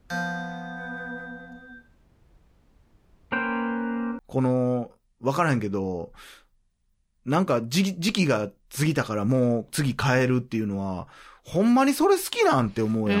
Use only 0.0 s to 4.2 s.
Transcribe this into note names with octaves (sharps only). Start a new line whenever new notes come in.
F3 B3 G6
A#3 C#4 B4 C5 G5